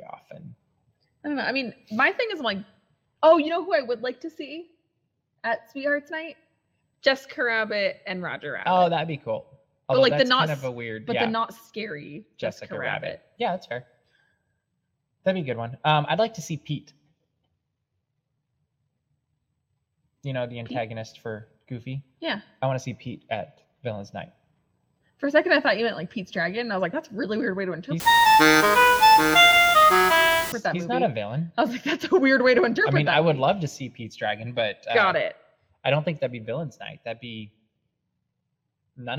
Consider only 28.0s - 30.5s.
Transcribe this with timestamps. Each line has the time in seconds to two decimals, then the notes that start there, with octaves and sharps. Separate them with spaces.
28.06 A#5
28.25 A5
28.40 D#3
28.62 G#3
28.75 B4
29.01 A5
29.18 D#3
29.35 F5
29.52 F5
29.75 D#5
29.90 F#3
30.09 E4